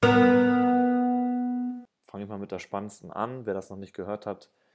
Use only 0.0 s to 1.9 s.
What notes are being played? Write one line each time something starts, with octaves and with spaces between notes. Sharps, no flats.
B3 A#4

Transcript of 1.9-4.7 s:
fange ich mal mit der spannendsten an, wer das noch nicht gehört hat,